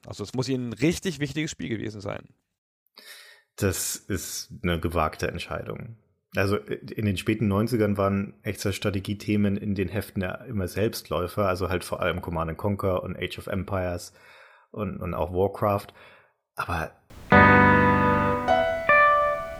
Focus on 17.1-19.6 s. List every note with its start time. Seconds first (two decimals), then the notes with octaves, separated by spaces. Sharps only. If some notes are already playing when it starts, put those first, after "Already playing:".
17.32 D2 G2 B3 D#4
18.48 E5 F#5
18.89 D5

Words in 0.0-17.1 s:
Also es muss ihnen ein richtig wichtiges Spiel gewesen sein. Das ist eine gewagte Entscheidung. Also in den späten 90ern waren echte Strategiethemen in den Heften ja immer Selbstläufer, also halt vor allem Command Conquer und Age of Empires und, und auch Warcraft. Aber